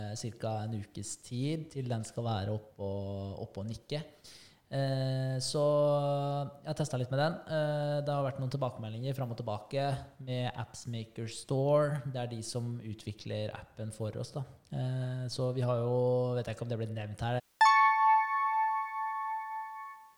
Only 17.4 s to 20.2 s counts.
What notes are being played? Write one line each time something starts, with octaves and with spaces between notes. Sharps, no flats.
A5 C#6